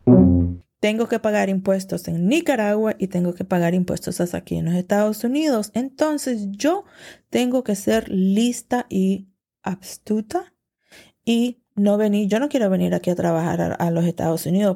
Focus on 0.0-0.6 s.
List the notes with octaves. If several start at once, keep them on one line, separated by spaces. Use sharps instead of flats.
B2
F#3
F2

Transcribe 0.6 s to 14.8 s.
tengo que pagar impuestos en Nicaragua y tengo que pagar impuestos hasta aquí en los Estados Unidos. Entonces yo tengo que ser lista y astuta y no venir, yo no quiero venir aquí a trabajar a, a, los Estados Unidos